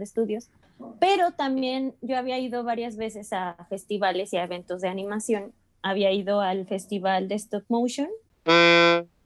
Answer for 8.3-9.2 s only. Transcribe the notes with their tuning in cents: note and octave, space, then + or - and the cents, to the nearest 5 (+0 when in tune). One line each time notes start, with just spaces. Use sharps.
F3 -45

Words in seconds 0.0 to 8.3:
de estudios, pero también yo había ido varias veces a festivales y a eventos de animación. Había ido al festival de stop motion